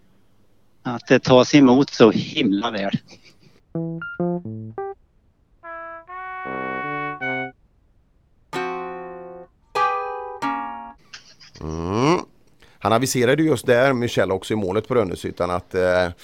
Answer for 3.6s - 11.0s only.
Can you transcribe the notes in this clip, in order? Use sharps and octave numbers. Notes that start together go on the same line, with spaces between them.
E3
F6
F3
A2
G4
E4
F#4
C2
D3
C3 F#5
F3 C4 F#4
G4 G#4 B4 G5 G#5
A#3 C#4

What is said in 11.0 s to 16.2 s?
Mm. Han aviserade just där, Michel också i målet på Rönneshyttan att eh,